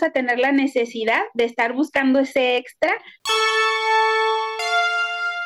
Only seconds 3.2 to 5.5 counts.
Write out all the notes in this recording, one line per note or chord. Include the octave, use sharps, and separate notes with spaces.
A4 A5 C#6
F5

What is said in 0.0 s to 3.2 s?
a tener la necesidad de estar buscando ese extra